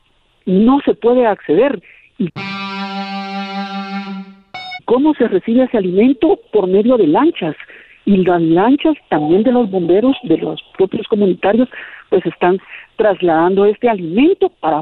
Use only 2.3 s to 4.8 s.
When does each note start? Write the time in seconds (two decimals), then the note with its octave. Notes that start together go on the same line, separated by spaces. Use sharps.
2.37 G3
4.55 F#5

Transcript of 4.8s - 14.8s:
cómo se recibe ese alimento? Por medio de lanchas y las lanchas también de los bomberos, de los propios comunitarios, pues están trasladando este alimento para